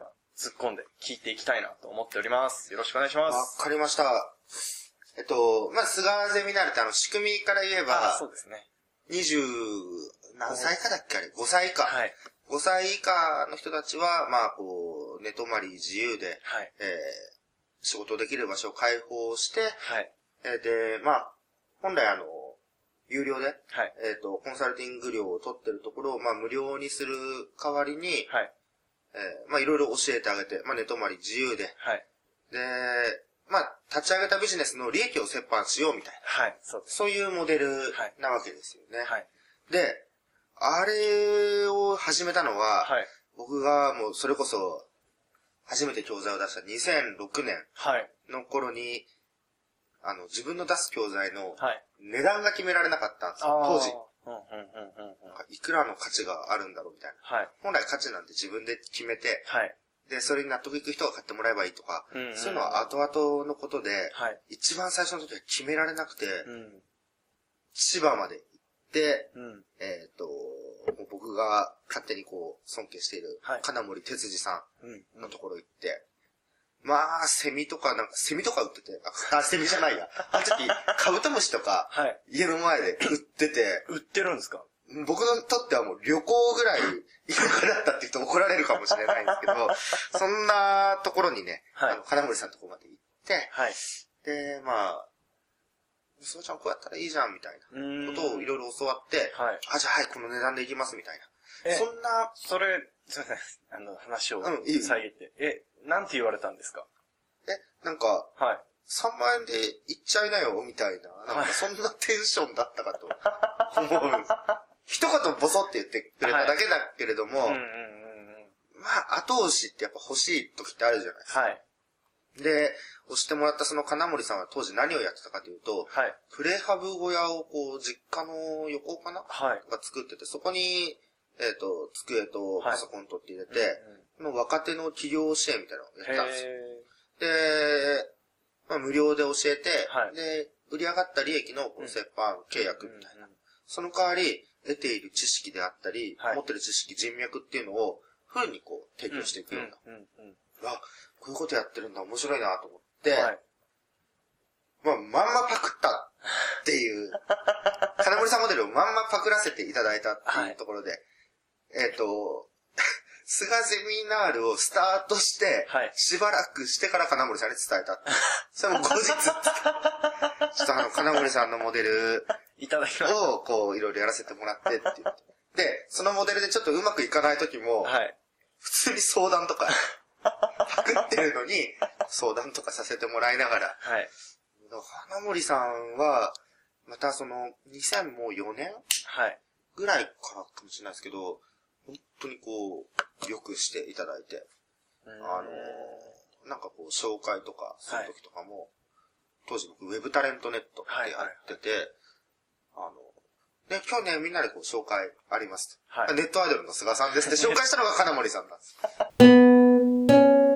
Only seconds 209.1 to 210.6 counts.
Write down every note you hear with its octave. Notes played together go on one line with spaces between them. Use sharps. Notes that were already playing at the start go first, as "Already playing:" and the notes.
B3
C#4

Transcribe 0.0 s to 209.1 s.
まあ突っ込んで聞いていきたいなと思っております。よろしくお願いしまわす。かりました。えっと、まあ、菅ゼミナールってあの、仕組みから言えあばそう、ですね。20、何歳以下だっけあれ ?5 歳以下。はい。5歳以下の人たちは、まあ、こう、寝泊まり自由で、はい。えー、仕事できる場所を開放して、はい。えーで、まあ、本来あの、有料で、はい。えっ、と、コンサルティング料を取ってるところを、まあ、無料にする代わりに、はい。えーまあ、いろいろ教えてあげて、まあ、寝泊まり自由で、はい。で、まあ、立ち上げたビジネスの利益を折半しようみたいな、はい。そうです。そういうモデルはいなわけですよね。はい。で、あれを始めたのは、はい。僕がもうそれこそ、初めて教材を出した2006年はい。の頃に、あの、自分の出す教材のはい。値段が決められなかったんですよ、当時。うん、うん、うん、うん。うんなんかいくらの価値があるんだろうみたいな。はい。本来価値なんて自分で決めて、はい。で、それに納得いく人が買ってもらえばいいとか、うんうんうんそういうのは後々のことで、はい。一番最初の時は決められなくて、うん。千葉まで行って、うん。えっ、と、もう僕が勝手にこう、尊敬しているはい、金森哲司さうん。んのところ行って、まあ、セミとか、なんか、セミとか売ってて、あ、あセミじゃないや。あの時、カブトムシとか、はい。家の前で売ってて、売ってるんですか？僕のとってはもう旅行ぐらい田舎だったって言うと怒られるかもしれないんですけど、そんなところにね、はいあの金森さんのところまで行って、はい。で、まあ、そうちゃんこうやったらいいじゃんみたいなことをいろいろ教わって、はいあ、じゃあはい、この値段でいきますみたいえな。そんな、それ、すいません。あの、話をうんいいよ遮って。え、なんて言われたんですか？え、なんか、はい。3万円で 行っちゃいなよ、みたいな。なんはいかそんなテンションだったかと思うんです。一言ボソって言ってくれただけだけれども、うんうんうんうん。まあ、後押しってやっぱ欲しい時ってあるじゃないですか。はい。で、押してもらったその金森さんは当時何をやってたかというと、はい。プレハブ小屋をこう、実家の横かな？はい。が作ってて、そこに、えっ、と、机とはいパソコン取って入れて、もう若手の企業支援みたいなのをやってたんですよ。へで、まあ、無料で教えて、はいで、売り上がった利益のこの折半契約みたいな。その代わり、得ている知識であったり、はい持ってる知識、人脈っていうのを、ふうにこう、提供していくような。うんうんうん。あ、こういうことやってるんだ、面白いなと思って、はい。まあ、まんまパクったっていう、金森さんモデルをまんまパクらせていただいたっていうところで、えっ、と、菅ゼミナールをスタートして、はいしばらくしてから金森さんに伝えた。それも後日、ちょっとあの、金森さんのモデルいただきましを、こう、いろいろやらせてもらってって言って。で、そのモデルでちょっとうまくいかない時も、た。はい。普通に相談とか、パクってるのに、相談とかさせてもらいながら、はい。花森さんは、またその、2004年 はい。ぐらいからかもしれないですけど、本当にこう、よくしていただいて、あのー、なんかこう、紹介とかするときとかも、当時僕、ウェブタレントネットってやってて、あの、で、今日ね、みんなでこう、紹介ありますと。はいネットアイドルの菅さんですって紹介したのが金森さんなんです。